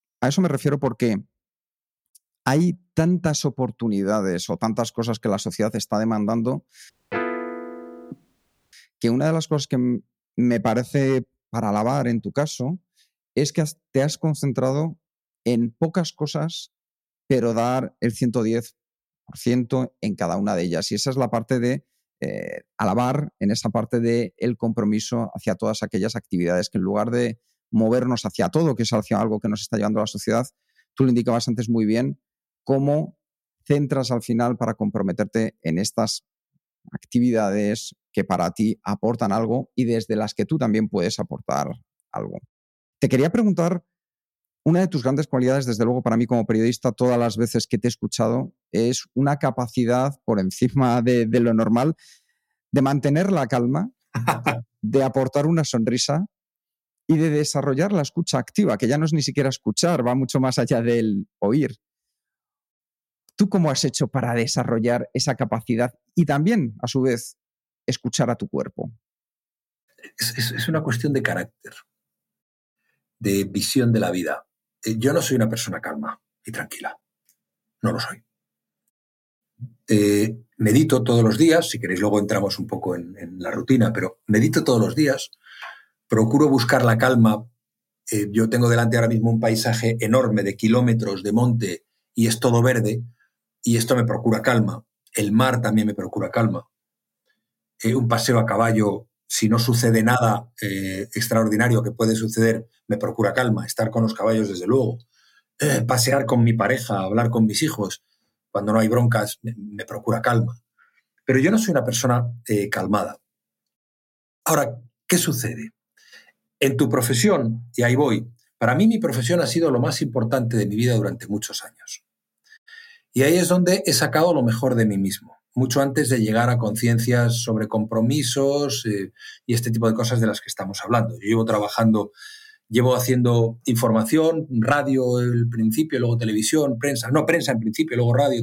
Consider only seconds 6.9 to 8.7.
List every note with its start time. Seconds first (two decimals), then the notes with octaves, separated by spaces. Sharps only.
7.12 B3 E4 F4 A4 B4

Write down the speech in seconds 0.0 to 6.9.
A eso me refiero porque hay tantas oportunidades o tantas cosas que la sociedad está demandando